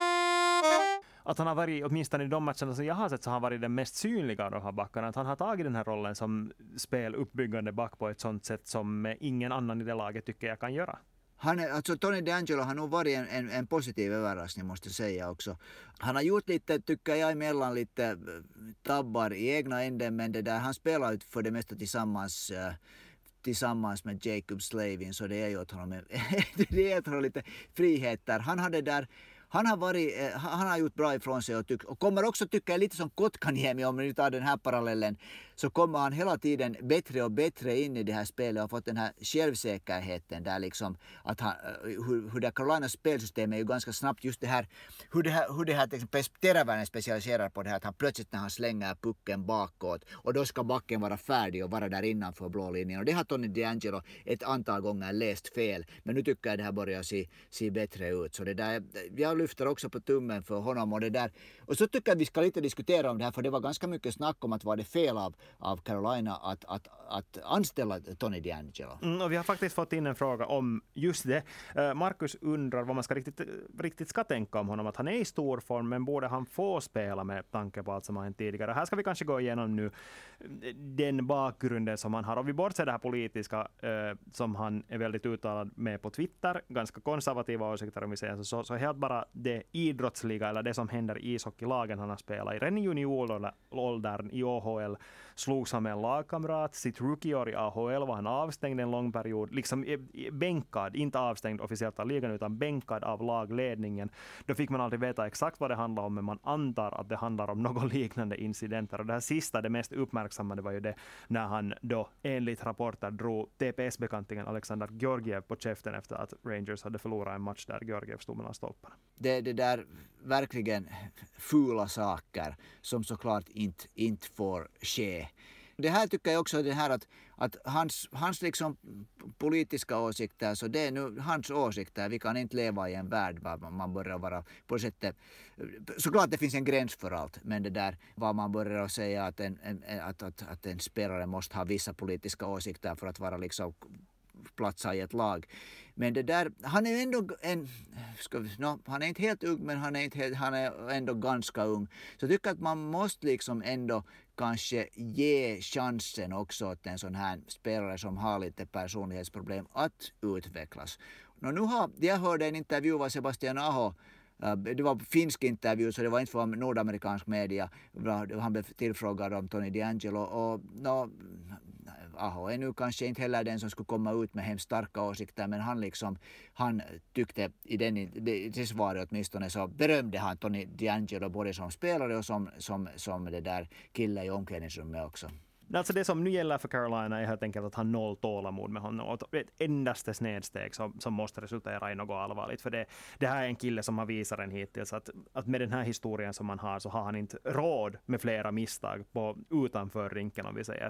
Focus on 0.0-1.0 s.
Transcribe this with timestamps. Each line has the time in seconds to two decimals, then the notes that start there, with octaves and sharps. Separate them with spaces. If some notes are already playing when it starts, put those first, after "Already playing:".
Already playing: F4
0.62 D#4
0.70 F4
0.78 G4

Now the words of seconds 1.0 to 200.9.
att han har varit, åtminstone i de matcherna som jag har sett, så har han varit den mest synliga av de här backarna. Att han har tagit den här rollen som speluppbyggande back på ett sånt sätt som ingen annan i det laget tycker jag kan göra. Han är, alltså Tony D'Angelo har nog varit en, en, en, positiv överraskning måste jag säga också. Han har gjort lite, tycker jag, emellan lite äh, tabbar i egna änden men det där, han spelar ju för det mesta tillsammans äh, tillsammans med Jacob Slavin så det är ju åt honom, det är att honom lite friheter. Han hade där han har, varit, eh, han har gjort bra ifrån sig och, tyck, och kommer också tycka lite som Kotkaniemi om vi tar den här parallellen. Så kommer han hela tiden bättre och bättre in i det här spelet och har fått den här självsäkerheten där liksom att han, eh, hur, hur det Carolinas spelsystem är ju ganska snabbt just det här hur det här, hur det här till exempel Teräväinen specialiserar på det här att han plötsligt när han slänger pucken bakåt och då ska backen vara färdig och vara där innanför blå linjen och det har Tony DeAngelo ett antal gånger läst fel men nu tycker jag det här börjar se, se bättre ut så det där, jag lyfter också på tummen för honom och det där. Och så tycker jag att vi ska lite diskutera om det här för det var ganska mycket snack om att var det fel av, av Carolina att, att, att anställa Tony D'Angelo. Mm, och vi har faktiskt fått in en fråga om just det. Eh, Marcus undrar vad man ska riktigt, riktigt ska tänka om honom. Att han är i stor form men borde han få spela med tanke på allt som har hänt tidigare. Här ska vi kanske gå igenom nu eh, den bakgrunden som han har. Om vi bortser det här politiska eh, som han är väldigt uttalad med på Twitter. Ganska konservativa åsikter om vi säger så. Så helt bara det idrottsliga eller det som händer i ishockeylagen han har spelat i. Redan i junioråldern i AHL slogs han med en lagkamrat. Sitt rookieår i AHL var han avstängd en lång period, liksom eh, eh, bänkad, inte avstängd officiellt av ligan, utan bänkad av lagledningen. Då fick man aldrig veta exakt vad det handlade om, men man antar att det handlar om något liknande incidenter. Och det här sista, det mest uppmärksammade var ju det när han då enligt rapporter drog TPS-bekantingen Alexander Georgiev på käften efter att Rangers hade förlorat en match där Georgiev stod mellan stolparna det är det där verkligen fula saker som såklart inte, inte får ske. Det här tycker jag också det här att, att hans, hans liksom politiska åsikter, så det är nu hans åsikter. Vi kan inte leva i en värld där man börjar vara på det sättet. Såklart det finns en gräns för allt, men det där var man börjar säga att en, en, att, att, att en spelare måste ha vissa politiska åsikter för att vara liksom platsa i ett lag. Men det där, han är ändå en, ska vi, no, han är inte helt ung men han är, inte helt, han är ändå ganska ung. Så jag tycker att man måste liksom ändå kanske ge chansen också åt en sån här spelare som har lite personlighetsproblem att utvecklas. No, nu har, jag hörde en intervju av Sebastian Aho Eh, det var finsk intervju så det var inte från nordamerikansk media. Han blev tillfrågad om Tony D'Angelo. och no, Aho är nu kanske inte heller den som skulle komma ut med hemskt starka åsikter men han liksom, han tyckte i den, det svaret åtminstone så berömde han Tony D'Angelo både som spelare och som, som, som det där kille i omklädningsrummet också. Alltså det som nu gäller för Carolina är helt enkelt att ha noll tålamod med honom. Och ett endaste snedsteg som, som måste resultera i något allvarligt. För det, det här är en kille som har visat en hittills att, att med den här historien som han har så har han inte råd med flera misstag på, utanför rinken om vi säger.